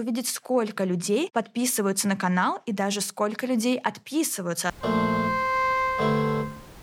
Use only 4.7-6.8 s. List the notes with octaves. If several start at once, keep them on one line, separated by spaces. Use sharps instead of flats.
A#1 A#2 A3 D4 C5
G2 D3 A3 E4